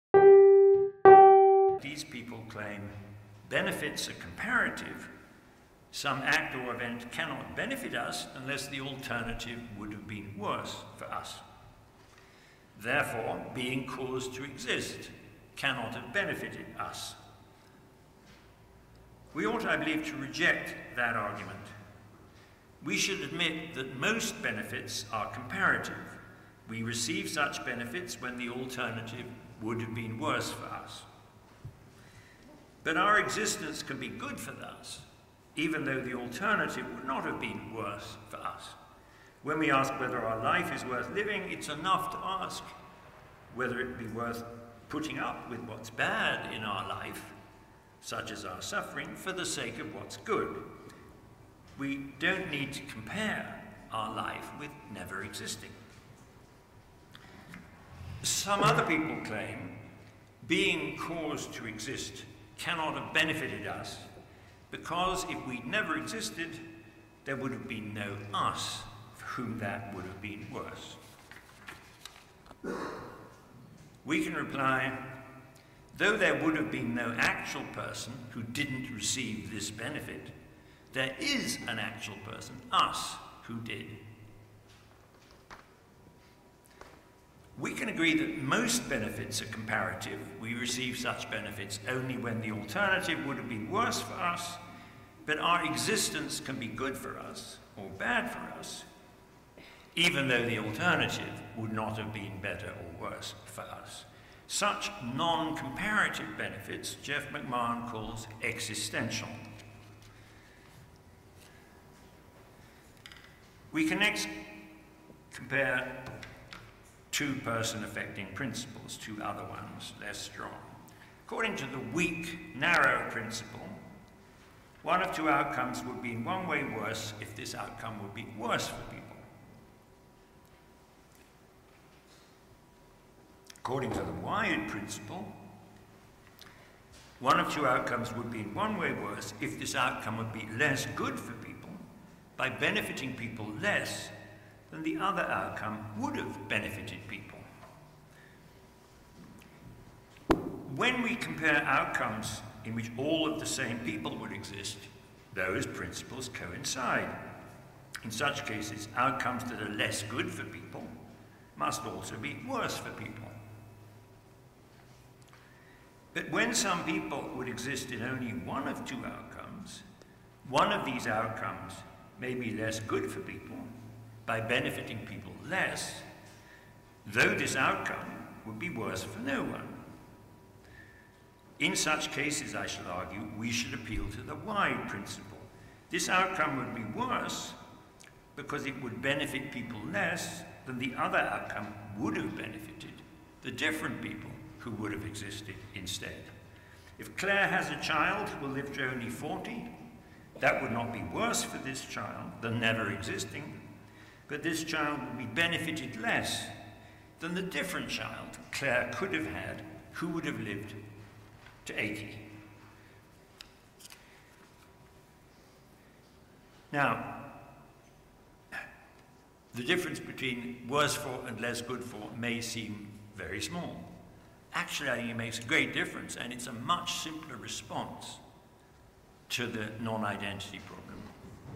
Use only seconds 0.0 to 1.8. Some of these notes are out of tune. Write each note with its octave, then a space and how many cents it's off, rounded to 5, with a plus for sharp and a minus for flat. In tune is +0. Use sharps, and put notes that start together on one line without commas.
G4 +5
G4 -20